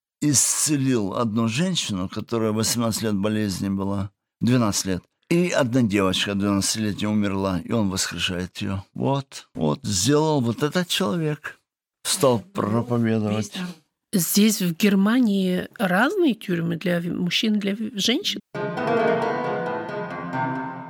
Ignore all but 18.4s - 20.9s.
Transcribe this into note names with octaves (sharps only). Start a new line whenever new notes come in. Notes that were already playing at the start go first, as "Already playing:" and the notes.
F3 G#3
A2 B3
A#3
F3 G#3 A3
A#3
A2 B3
F3 G#3
A2
F3 G#3
F2
C3 E3
F2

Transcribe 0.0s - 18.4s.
исцелил одну женщину, которая 18 лет болезни была, 12 лет, и одна девочка 12-летняя умерла, и он воскрешает ее. Вот, вот, сделал вот этот человек. Стал проповедовать. Здесь в Германии разные тюрьмы для мужчин для женщин?